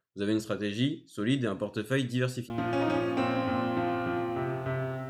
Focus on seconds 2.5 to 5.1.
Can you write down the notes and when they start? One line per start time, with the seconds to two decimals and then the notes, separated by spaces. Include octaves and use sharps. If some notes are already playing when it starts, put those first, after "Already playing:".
Already playing: A#2
2.58 F3
2.73 C#4
2.81 D#4
2.88 F3 C#4
3.17 A#2 C4
3.47 A#2
3.77 F3
4.06 F3
4.36 C3
4.66 C3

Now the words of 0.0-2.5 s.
vous avez une stratégie solide et un portefeuille diversifié.